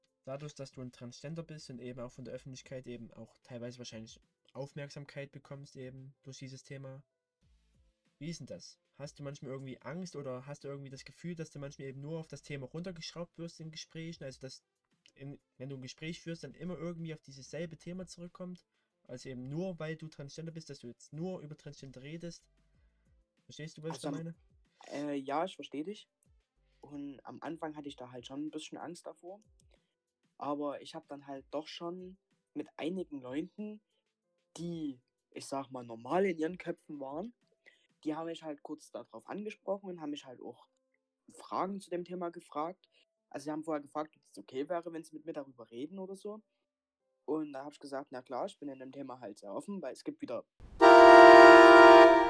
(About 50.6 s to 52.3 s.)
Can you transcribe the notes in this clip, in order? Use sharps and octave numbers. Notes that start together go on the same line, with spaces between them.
E4 F4 G4 A#4 A#5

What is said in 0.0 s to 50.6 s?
dadurch, dass du ein Transgender bist und eben auch von der Öffentlichkeit eben auch teilweise wahrscheinlich Aufmerksamkeit bekommst eben durch dieses Thema. Wie ist denn das? Hast du manchmal irgendwie Angst oder hast du irgendwie das Gefühl, dass du manchmal eben nur auf das Thema runtergeschraubt wirst in Gesprächen? Also dass, in, wenn du ein Gespräch führst, dann immer irgendwie auf dieses selbe Thema zurückkommt? Also eben nur, weil du Transgender bist, dass du jetzt nur über Transgender redest? Verstehst du, was ich da Also, meine? Äh, ja, ich verstehe dich. Und am Anfang hatte ich da halt schon ein bisschen Angst davor. Aber ich habe dann halt doch schon mit einigen Leuten, die, ich sag mal, normal in ihren Köpfen waren, die haben mich halt kurz darauf angesprochen und haben mich halt auch Fragen zu dem Thema gefragt. Also sie haben vorher gefragt, ob es okay wäre, wenn sie mit mir darüber reden oder so. Und da habe ich gesagt, na klar, ich bin in dem Thema halt sehr offen, weil es gibt wieder